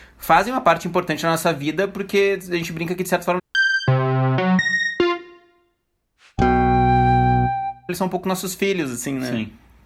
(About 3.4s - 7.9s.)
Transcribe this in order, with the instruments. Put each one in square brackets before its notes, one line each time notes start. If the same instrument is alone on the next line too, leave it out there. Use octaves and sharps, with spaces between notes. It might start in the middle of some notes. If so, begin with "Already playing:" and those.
[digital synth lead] G6
C3
F#3
A#6
F4
[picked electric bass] B1 B2 [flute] G5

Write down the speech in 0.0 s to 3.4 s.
fazem uma parte importante na nossa vida porque a gente brinca que, de certa forma,